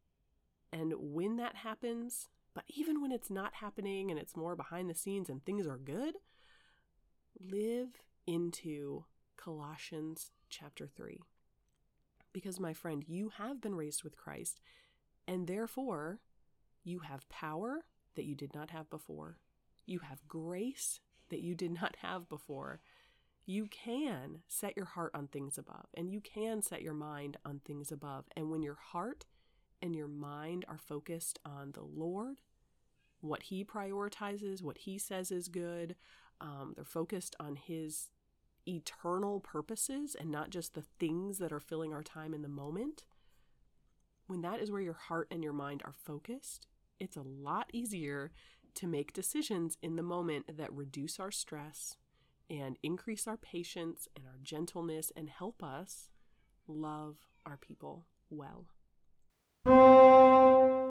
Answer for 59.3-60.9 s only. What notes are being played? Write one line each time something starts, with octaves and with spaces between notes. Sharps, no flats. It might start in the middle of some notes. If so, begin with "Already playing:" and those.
C4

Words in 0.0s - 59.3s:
And when that happens, but even when it's not happening and it's more behind the scenes and things are good, live into Colossians chapter 3. Because, my friend, you have been raised with Christ, and therefore you have power that you did not have before. You have grace that you did not have before. You can set your heart on things above, and you can set your mind on things above. And when your heart and your mind are focused on the Lord, what he prioritizes, what he says is good. Um, they're focused on his eternal purposes and not just the things that are filling our time in the moment. When that is where your heart and your mind are focused, it's a lot easier to make decisions in the moment that reduce our stress and increase our patience and our gentleness and help us love our people well.